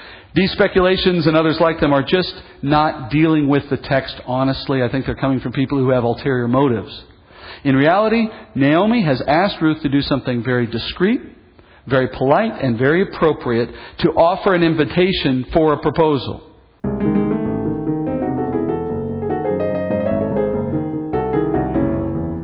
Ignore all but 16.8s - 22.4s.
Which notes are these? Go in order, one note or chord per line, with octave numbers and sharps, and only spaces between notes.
C2 G#3
G#3
D#3
G#3
D#3
A3
A1
D#3
D#3
E1 C4 D#4
D#4 F#4
C3
F#4 A4
E1
E4 G#4
E2 F#4 A4
F#1
F#1
G#4
D#3 F#4 A4
F#2 G#4 C5
C5 D#5
F#2
C5 D#5
G#2 C5 D#5
D#5
G#1 C#5 E5
A4 C#5
G#2
G#4 C5
F#1
D#3
D#3
C2 F#4 A4
D#3 E4 G#4
C2 D#4 F#4
F#1 C#4 E4
F#1
E2